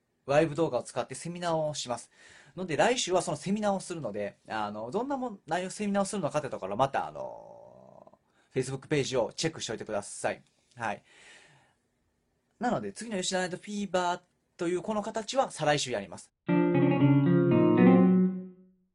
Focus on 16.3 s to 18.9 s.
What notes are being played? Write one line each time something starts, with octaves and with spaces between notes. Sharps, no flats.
F3 D4
C#3 C#4
D4
C#4
C#3 D4
F3
A#2 D#4
F#3 B3
C4